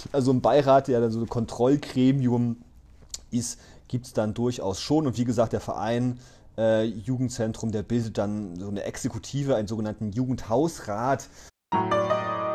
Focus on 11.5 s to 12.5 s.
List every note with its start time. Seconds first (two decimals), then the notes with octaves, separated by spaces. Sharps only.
11.72 A2 F#3 A#5
11.91 D5
12.10 D#5